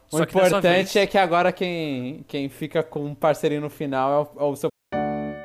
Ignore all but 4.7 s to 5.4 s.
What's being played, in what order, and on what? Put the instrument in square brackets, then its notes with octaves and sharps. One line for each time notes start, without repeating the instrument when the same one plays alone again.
[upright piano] D2 D3 A3 D5 F#5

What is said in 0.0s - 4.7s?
O só importante é que agora quem, quem fica com um parceirinho no final é o, é o seu